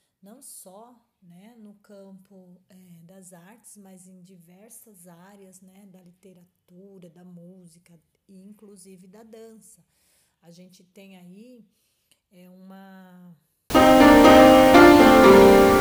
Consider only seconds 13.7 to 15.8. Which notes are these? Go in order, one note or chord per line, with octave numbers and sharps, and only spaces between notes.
C4 D#4
A#3 D4
C4 D#4
D4 F4
A3 C4
G3 A#3